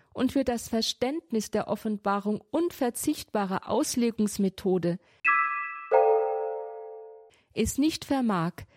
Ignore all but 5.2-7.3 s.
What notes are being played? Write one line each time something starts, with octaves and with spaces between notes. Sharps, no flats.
D6 E6 G#6 B6 D#7 E7
A4 C5 D5 F5 G5 A#5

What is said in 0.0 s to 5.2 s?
und für das Verständnis der Offenbarung unverzichtbare Auslegungsmethode